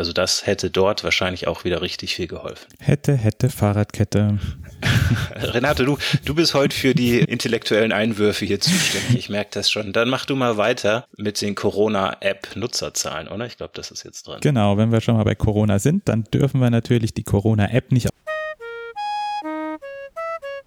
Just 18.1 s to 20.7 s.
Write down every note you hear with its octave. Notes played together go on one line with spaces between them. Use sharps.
D#5
A#4
G#5
D#4
C#5
E5
C#5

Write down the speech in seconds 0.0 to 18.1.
Also das hätte dort wahrscheinlich auch wieder richtig viel geholfen. Hätte, hätte, Fahrradkette. Renate, du, du bist heute für die intellektuellen Einwürfe hier zuständig. Ich merke das schon. Dann mach du mal weiter mit den Corona-App-Nutzerzahlen, oder? Ich glaube, das ist jetzt dran. Genau, wenn wir schon mal bei Corona sind, dann dürfen wir natürlich die Corona-App nicht